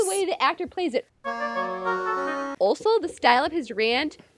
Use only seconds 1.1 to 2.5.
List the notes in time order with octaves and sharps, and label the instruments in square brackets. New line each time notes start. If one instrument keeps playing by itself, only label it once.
[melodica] A#3 [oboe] C#5
[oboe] D5
[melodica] F#3 [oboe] C#5
[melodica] F#4 [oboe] A#4
[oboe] A4
[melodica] C#4
[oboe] D#4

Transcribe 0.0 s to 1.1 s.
the way the actor plays it.